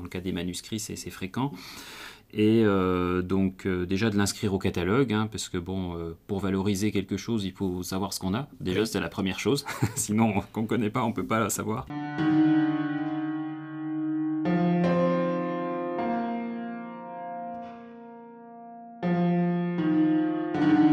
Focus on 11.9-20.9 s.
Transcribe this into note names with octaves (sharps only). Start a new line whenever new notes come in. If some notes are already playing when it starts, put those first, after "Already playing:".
Already playing: D3
D#3
F3
C4
A#3
F3
D#3
D3
D#3
D3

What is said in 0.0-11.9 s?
dans le cas des manuscrits, c'est fréquent et euh, donc euh, déjà de l'inscrire au catalogue, hein, parce que bon, euh, pour valoriser quelque chose, il faut savoir ce qu'on a. Déjà, c'est la première chose. Sinon, qu'on connaît pas, on peut pas la savoir.